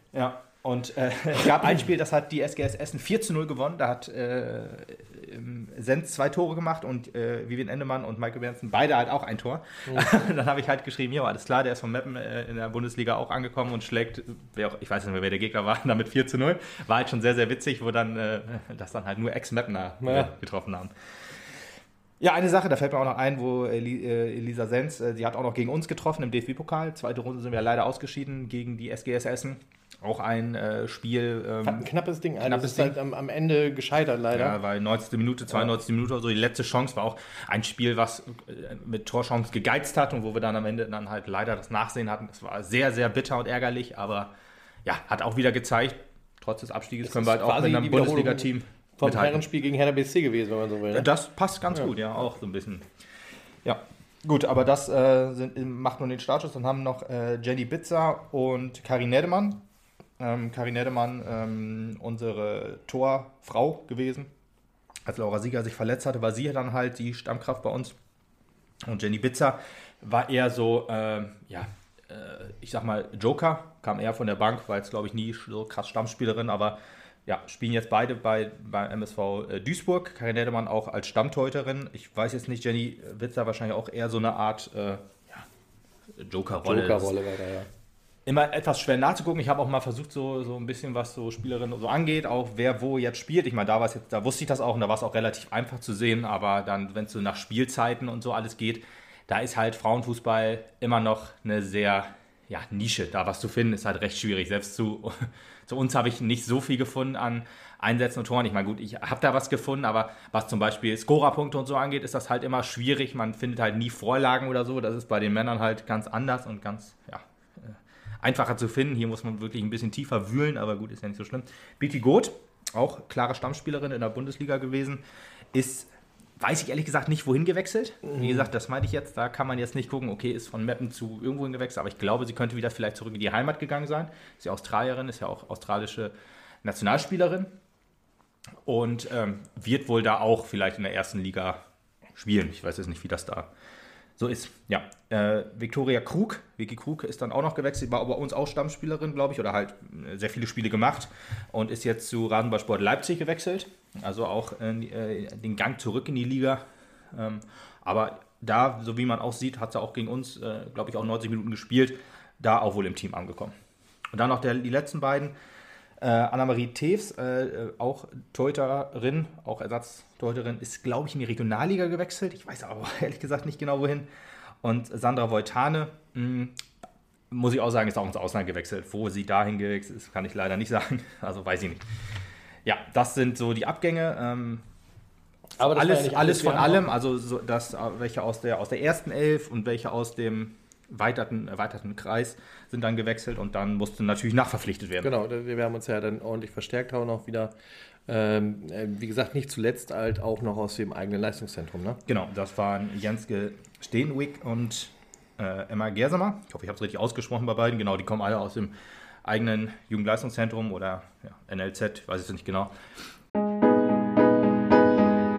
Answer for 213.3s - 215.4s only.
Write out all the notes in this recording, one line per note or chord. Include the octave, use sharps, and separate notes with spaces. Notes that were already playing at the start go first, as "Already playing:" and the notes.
G#3
B3 D#4 G#4 B4
G#3
B3 D#4 G#4 B4
G#3
B3 D#4 G#4 B4
G#3